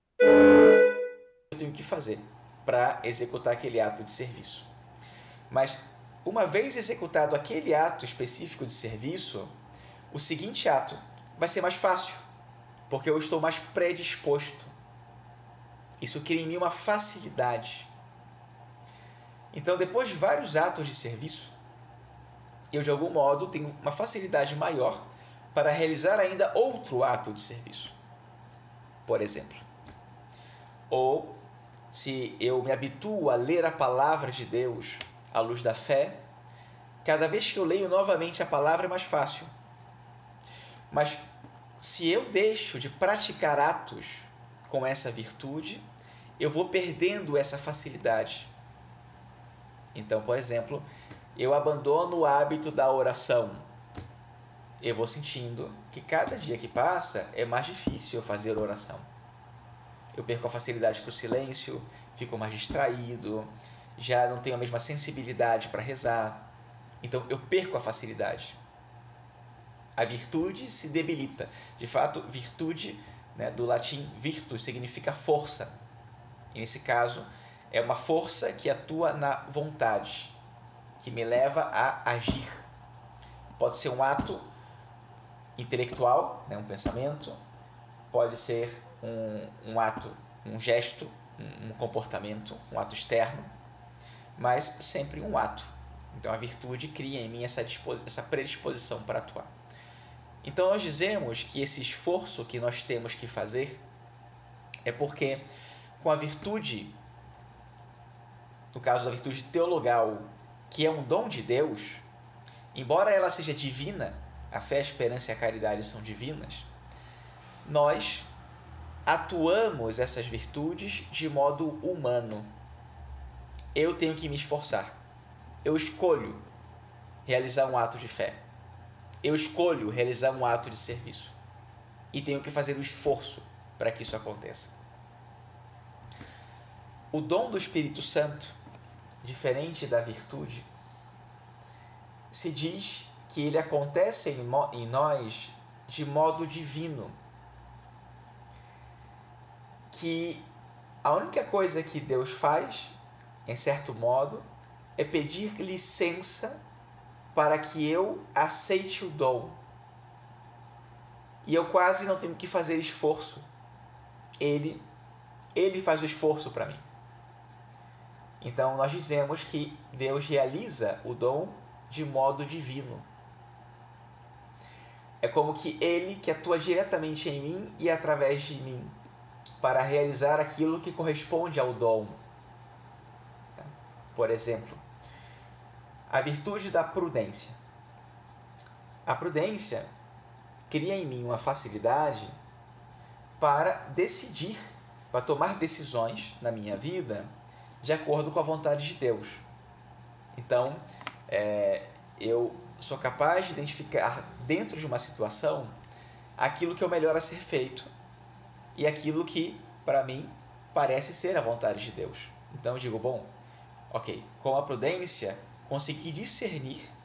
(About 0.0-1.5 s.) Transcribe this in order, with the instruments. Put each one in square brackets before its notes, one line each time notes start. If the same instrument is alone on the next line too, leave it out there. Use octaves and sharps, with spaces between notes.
[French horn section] G#3 D4 A4 C5 [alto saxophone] B4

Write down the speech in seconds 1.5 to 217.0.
eu tenho que fazer para executar aquele ato de serviço. Mas, uma vez executado aquele ato específico de serviço, o seguinte ato vai ser mais fácil, porque eu estou mais predisposto. Isso cria em mim uma facilidade. Então, depois de vários atos de serviço, eu de algum modo tenho uma facilidade maior para realizar ainda outro ato de serviço. Por exemplo, ou se eu me habituo a ler a palavra de Deus à luz da fé, cada vez que eu leio novamente a palavra é mais fácil. Mas se eu deixo de praticar atos com essa virtude, eu vou perdendo essa facilidade. Então, por exemplo, eu abandono o hábito da oração. Eu vou sentindo que cada dia que passa é mais difícil eu fazer oração. Eu perco a facilidade para o silêncio, fico mais distraído, já não tenho a mesma sensibilidade para rezar. Então eu perco a facilidade. A virtude se debilita. De fato, virtude, né, do latim virtus, significa força. E nesse caso, é uma força que atua na vontade, que me leva a agir. Pode ser um ato intelectual, né, um pensamento, pode ser um, um ato, um gesto, um, um comportamento, um ato externo, mas sempre um ato. Então a virtude cria em mim essa, essa predisposição para atuar. Então nós dizemos que esse esforço que nós temos que fazer é porque com a virtude no caso da virtude teologal, que é um dom de Deus, embora ela seja divina, a fé, a esperança e a caridade são divinas, nós atuamos essas virtudes de modo humano. Eu tenho que me esforçar. Eu escolho realizar um ato de fé. Eu escolho realizar um ato de serviço. E tenho que fazer o um esforço para que isso aconteça. O dom do Espírito Santo diferente da virtude, se diz que ele acontece em, nós de modo divino. Que a única coisa que Deus faz, em certo modo, é pedir licença para que eu aceite o dom. E eu quase não tenho que fazer esforço. Ele ele faz o esforço para mim. Então nós dizemos que Deus realiza o dom de modo divino. É como que Ele que atua diretamente em mim e através de mim para realizar aquilo que corresponde ao dom. Por exemplo, a virtude da prudência. A prudência cria em mim uma facilidade para decidir, para tomar decisões na minha vida de acordo com a vontade de Deus. Então, é, eu sou capaz de identificar dentro de uma situação aquilo que é o melhor a ser feito e aquilo que, para mim, parece ser a vontade de Deus. Então eu digo, bom, ok, com a prudência consegui discernir